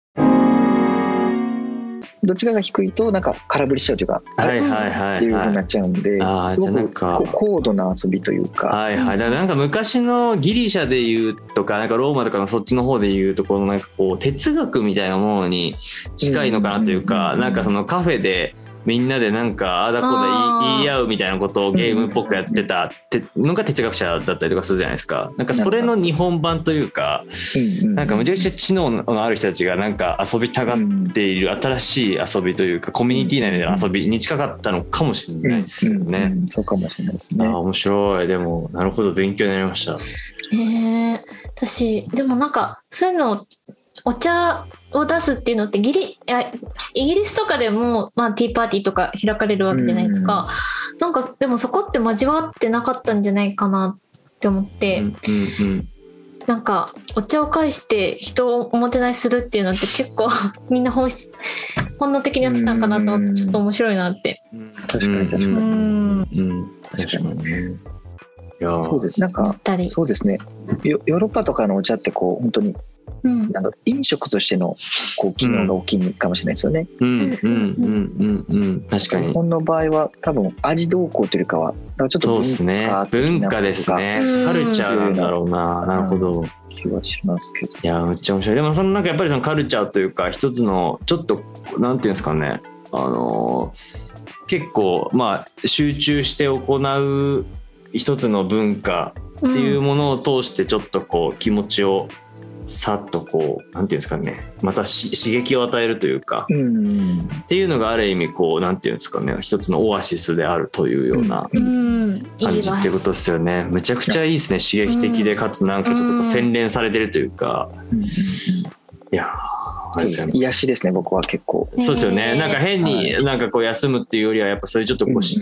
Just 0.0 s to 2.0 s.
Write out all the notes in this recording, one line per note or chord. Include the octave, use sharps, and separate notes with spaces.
F#2 D#3 G3 A#3 C4 F#4 G#4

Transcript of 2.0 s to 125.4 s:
どっちかが低いとなんか空振りしちゃうというか、はいはいはいっていうふうになはい。っちゃうんで、すごく高度な遊びというか、はいはい。だからなんか昔のギリシャで言うとか、なんかローマとかのそっちの方で言うと、このなんかこう哲学みたいなものに近いのかなというか、うんなんかそのカフェでみんなでなんかああだこうだ言い合うみたいなことをゲームっぽくやってたってのが哲学者だったりとかするじゃないですか。なんかそれの日本版というか、なんかむちゃくちゃ知能のある人たちがなんか遊びたがっている新しい遊びというか、コミュニティ内での遊びに近かったのかもしれないですようんね。うんそうかもしれないですね。あー面白い。でも、なるほど、勉強になりました。へえ私でもなんかそういうのお茶を出すっていうのってギリイギリスとかでも、まあ、ティーパーティーとか開かれるわけじゃないですか、なんかでもそこって交わってなかったんじゃないかなって思って、うんうんうんなんかお茶を介して人をおもてなしするっていうのって結構みんな本質本能的にやってたんかなと思ってちょっと面白いなって。確かに確かにううんんうん確かにね。いやーそうです。なんか。そうですね。ヨヨーロッパとかのお茶ってこう本当にうんなんだろう飲食としてのこう機能が大きいかもしれないですよね。うんうんうんうんうん確かに。日本の場合は多分味動向というかはかちょっとそうですね。文化ですね。カルチャーなんだろうな。なるほど。気はしますけど。いやーめっちゃ面白い。でもそのなんかやっぱりそのカルチャーというか一つのちょっとなんていうんですかね。あのー結構まあ集中して行う一つの文化っていうものを通してちょっとこう気持ちをさっとこうなんていうんですかね。またし刺激を与えるというか。うん。っていうのがある意味こうなんていうんですかね。一つのオアシスであるというような感じってことですよね。むちゃくちゃいいですね。刺激的でかつなんかちょっとこう洗練されてるというか。うん。うんいや癒しですね。僕は結構。そうですよね。なんか変になんかこう休むっていうよりはやっぱそういうちょっとこうし、うん。